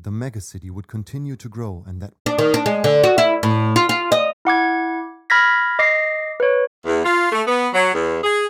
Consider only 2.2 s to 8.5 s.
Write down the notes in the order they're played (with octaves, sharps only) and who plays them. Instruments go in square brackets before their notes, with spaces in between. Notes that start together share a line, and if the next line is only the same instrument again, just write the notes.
[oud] D4
D#3
D4
G#3
D3
F#4
E4
A2
F4
F4
D#5
[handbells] E4 F#5 D6 G#6
B5 F6 G#6 A#6 B6
D#5 D6 A#6 C7
B4 C#5
[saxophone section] E2
F4
A3
B3
F#3
E2
G#4